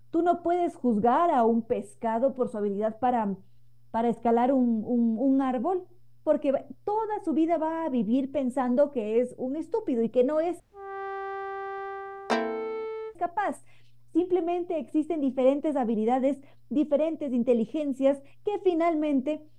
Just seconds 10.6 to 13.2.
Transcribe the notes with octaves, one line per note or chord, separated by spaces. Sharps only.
G4
A#3 C4 E4 A4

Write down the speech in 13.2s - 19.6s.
capaz. Simplemente existen diferentes habilidades, diferentes inteligencias que finalmente